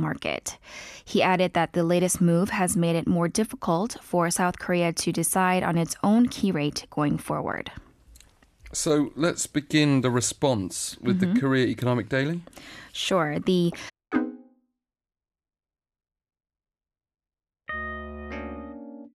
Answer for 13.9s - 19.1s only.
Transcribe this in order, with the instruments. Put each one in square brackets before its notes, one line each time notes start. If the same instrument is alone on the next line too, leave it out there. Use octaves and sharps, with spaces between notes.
[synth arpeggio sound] B3 C4 D#4 G#4 F#5
[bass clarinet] D2 [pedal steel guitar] D#5
[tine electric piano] A#3 C#4 D4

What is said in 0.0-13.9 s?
market. He added that the latest move has made it more difficult for South Korea to decide on its own key rate going forward. So let's begin the response with mm-hmm. the Korea Economic Daily. Sure. The